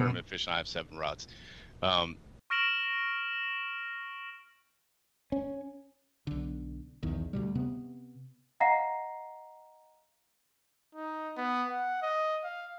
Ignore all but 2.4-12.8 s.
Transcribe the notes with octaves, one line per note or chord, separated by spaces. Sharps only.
C#6 F6 A#6 D7 E7 F#7
C#4
B1 D3
B1 E2 D#3
D2 B2 G3
C3 B3
D#5 F5 F#5 A#5 A#6 C7
D#4
B3
F#5
D#5
F5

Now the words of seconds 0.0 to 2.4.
tournament fishing, I have seven rods. Um,